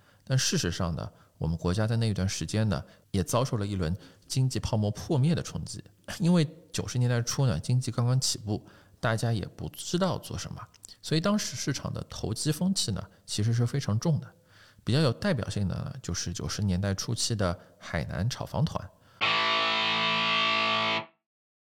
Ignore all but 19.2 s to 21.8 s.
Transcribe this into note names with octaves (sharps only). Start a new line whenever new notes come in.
A2 E3